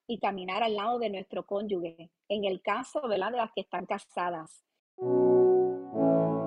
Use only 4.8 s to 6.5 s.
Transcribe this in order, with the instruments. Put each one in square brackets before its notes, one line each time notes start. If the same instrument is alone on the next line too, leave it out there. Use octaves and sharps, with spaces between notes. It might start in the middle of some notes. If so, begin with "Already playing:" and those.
[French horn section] B2 F#3 C#4 F#4
A2 E3 A3 C#4